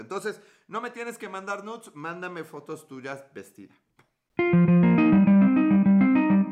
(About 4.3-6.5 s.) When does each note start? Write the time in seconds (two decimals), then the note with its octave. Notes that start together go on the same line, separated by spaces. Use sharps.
4.39 F4
4.53 F3
4.68 F3
4.83 A#3
4.98 D#4
5.12 G3
5.27 G3
5.42 C4
5.56 D#4
5.71 G3
5.86 G3
6.01 C4
6.15 D#4
6.30 G3